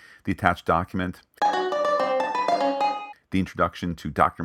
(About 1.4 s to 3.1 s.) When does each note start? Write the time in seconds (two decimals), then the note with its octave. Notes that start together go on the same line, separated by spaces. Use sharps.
1.42 G#5
1.53 F#4
1.72 D5
1.85 D5
2.00 C4
2.20 A5
2.35 B4
2.48 F5
2.61 C#4
2.81 G#4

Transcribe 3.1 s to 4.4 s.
The Introduction to Dr.